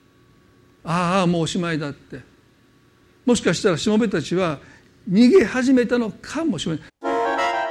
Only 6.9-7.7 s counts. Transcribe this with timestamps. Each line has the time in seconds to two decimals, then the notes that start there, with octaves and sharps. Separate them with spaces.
7.04 C#4 E4 F4 A#4
7.24 C#5 G5
7.37 E5 F5 A#5 B5 E6
7.53 G5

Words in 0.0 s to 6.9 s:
ああもうおしまいだって。もしかしたらしもべたちは逃げ始めたのかもしれない。